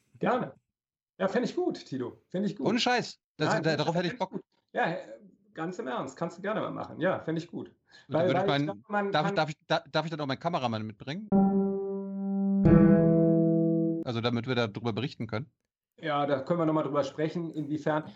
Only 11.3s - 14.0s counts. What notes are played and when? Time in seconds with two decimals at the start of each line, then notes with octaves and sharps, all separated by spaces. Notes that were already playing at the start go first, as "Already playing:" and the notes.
11.32 G3
12.65 E3 G#3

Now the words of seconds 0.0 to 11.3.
Gerne. Ja, fände ich gut, Tito. Fände ich gut. Ohne Scheiß. Das, Nein, da, darauf hätte ich Bock. Ja, ganz im Ernst. Kannst du gerne mal machen. Ja, fände ich gut. Weil, weil ich mein, ich darf, darf, ich, darf ich dann auch meinen Kameramann mitbringen?